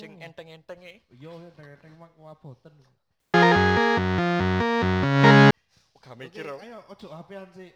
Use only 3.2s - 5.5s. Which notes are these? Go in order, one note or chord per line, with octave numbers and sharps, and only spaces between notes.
F3 G#4
A#4
F#2 G#4
A#3
F#2
F3
F#2
A#3
F#2
C#3
G#3 A#4